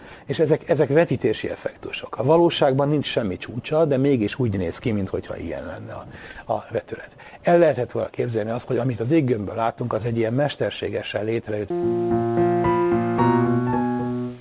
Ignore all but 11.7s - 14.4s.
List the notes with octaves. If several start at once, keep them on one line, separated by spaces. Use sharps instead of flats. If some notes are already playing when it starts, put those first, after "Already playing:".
Already playing: F3
A#2
A#2
F3
F3 B5
A#2
B2 A#5
B2
A5
B2 G#5
B2